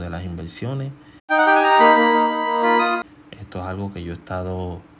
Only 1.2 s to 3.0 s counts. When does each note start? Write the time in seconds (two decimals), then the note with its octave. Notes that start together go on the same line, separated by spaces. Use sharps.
1.30 D#4 G5
1.38 F#5
1.47 G4 G5
1.55 G#5
1.63 D#4 A#5
1.80 A#3 B5
1.96 A#3 B5
2.13 D#4
2.30 D#4
2.46 A#3
2.62 F4 B5
2.79 F4 D#6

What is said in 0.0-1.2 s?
de las inversiones,